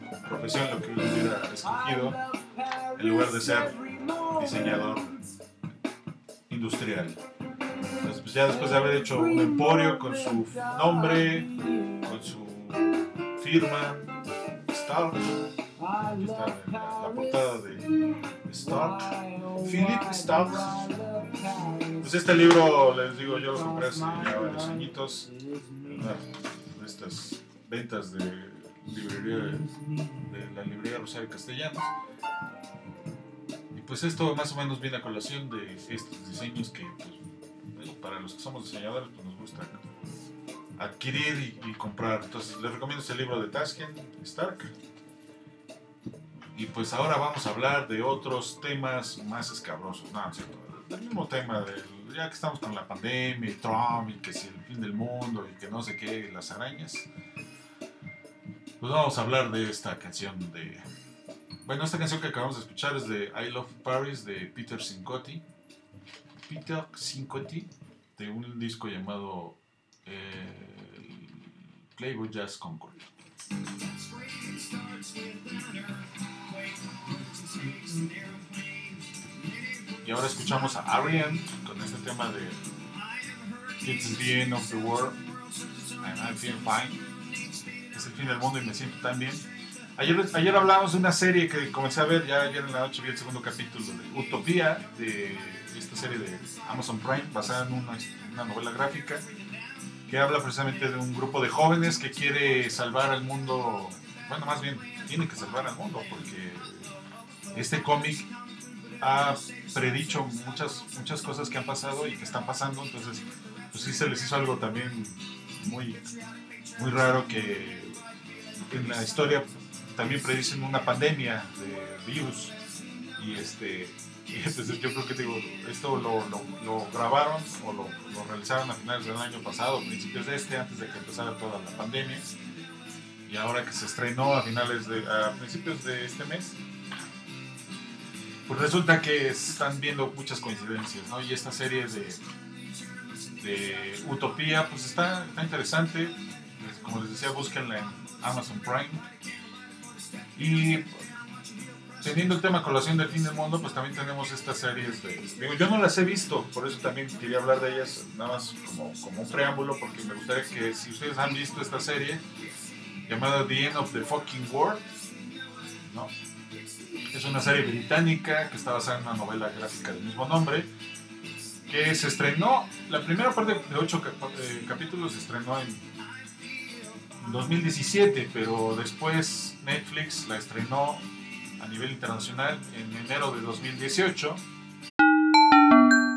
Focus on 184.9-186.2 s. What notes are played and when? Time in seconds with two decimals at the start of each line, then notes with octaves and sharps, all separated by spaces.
184.99 D#4
185.34 A5
185.52 D4
185.71 B3
185.91 G6